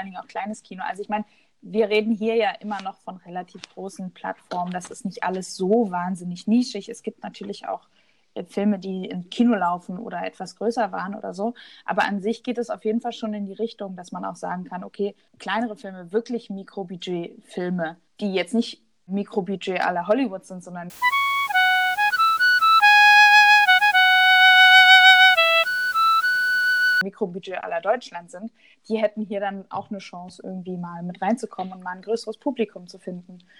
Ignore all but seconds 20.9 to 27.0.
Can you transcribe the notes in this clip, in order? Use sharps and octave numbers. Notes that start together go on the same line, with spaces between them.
B5
C#6
G#5
F#5
G#5
F#6
E6
F#6
E6
G#5
F#5
G#5
F#5
E5
F#6
E6
F#6